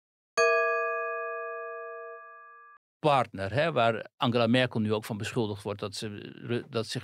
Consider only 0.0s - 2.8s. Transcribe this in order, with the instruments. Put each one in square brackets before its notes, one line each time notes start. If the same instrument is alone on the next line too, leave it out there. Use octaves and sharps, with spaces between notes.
[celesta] A#4 E5 [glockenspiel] D6 G#6 D#7